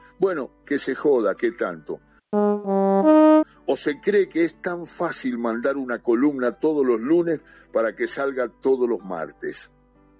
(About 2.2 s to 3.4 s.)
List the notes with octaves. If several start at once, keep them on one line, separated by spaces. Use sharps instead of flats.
G#3
G3
D#4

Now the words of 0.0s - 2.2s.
Bueno, que se joda, ¿qué tanto?